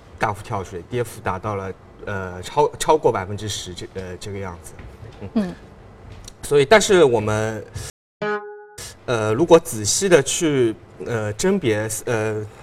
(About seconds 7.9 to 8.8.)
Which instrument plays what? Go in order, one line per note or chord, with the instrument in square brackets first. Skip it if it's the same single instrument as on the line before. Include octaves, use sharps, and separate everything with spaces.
[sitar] G#3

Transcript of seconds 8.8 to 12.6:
呃如果仔细的去呃甄别呃